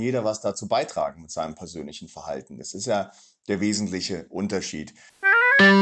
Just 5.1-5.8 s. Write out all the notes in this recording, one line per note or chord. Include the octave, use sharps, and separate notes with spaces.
G4
A#4
B4
C#5
G3 D5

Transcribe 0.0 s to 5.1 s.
jeder was dazu beitragen mit seinem persönlichen Verhalten. Das ist ja der wesentliche Unterschied.